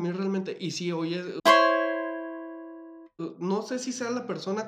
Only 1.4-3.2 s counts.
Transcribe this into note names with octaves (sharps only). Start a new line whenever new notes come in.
E4 C5 C#5 C6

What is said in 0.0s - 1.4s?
mí realmente. Y sí, oye,